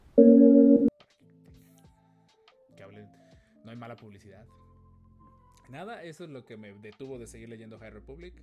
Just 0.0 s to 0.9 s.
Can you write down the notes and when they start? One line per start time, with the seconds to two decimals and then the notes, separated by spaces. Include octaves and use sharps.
0.18 A#3 C#4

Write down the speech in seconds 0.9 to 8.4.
Para que, que hablen. No hay mala publicidad. Nada, eso es lo que me detuvo de seguir leyendo High Republic.